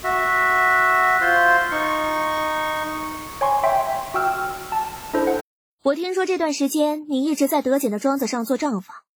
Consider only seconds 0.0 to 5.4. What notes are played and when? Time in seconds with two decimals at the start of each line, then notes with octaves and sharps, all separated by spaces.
0.04 F#4 E5
1.21 F4 C5 C6
1.72 D#4 C#6
3.41 C#5 G#5 C6 C#6
3.64 E5 G5 C6
4.14 F#4 G5 E6 F6
4.72 A5
5.13 D4 E4 A4 C5
5.27 F#5